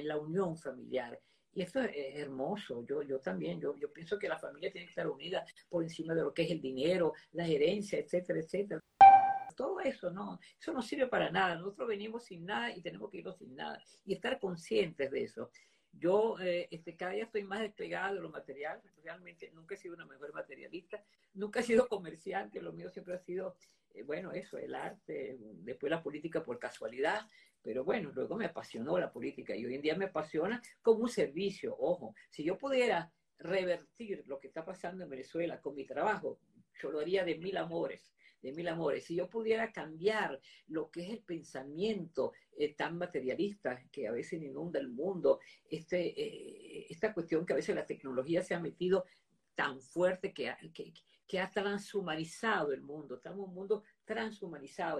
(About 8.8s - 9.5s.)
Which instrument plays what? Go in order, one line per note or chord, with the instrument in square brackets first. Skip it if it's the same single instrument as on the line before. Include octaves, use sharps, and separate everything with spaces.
[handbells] G5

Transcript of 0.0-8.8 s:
en la unión familiar. Y esto es hermoso, yo, yo también, yo, yo pienso que la familia tiene que estar unida por encima de lo que es el dinero, la herencia, etcétera, etcétera.